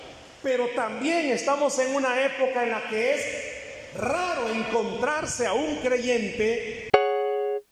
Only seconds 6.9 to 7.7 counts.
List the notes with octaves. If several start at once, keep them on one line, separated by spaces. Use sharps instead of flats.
G#4 C#5 F#5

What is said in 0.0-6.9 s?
Pero también estamos en una época en la que es raro encontrarse a un creyente